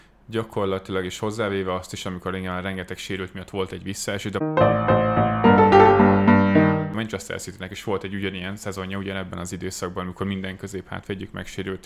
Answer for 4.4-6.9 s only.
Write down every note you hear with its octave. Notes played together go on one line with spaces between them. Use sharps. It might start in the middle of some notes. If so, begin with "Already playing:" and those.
Already playing: D#3
C5
A1 D5
A1 C5
A1
G2 A#4
A4
G1 G4
A4
G4
G2
G2
D#3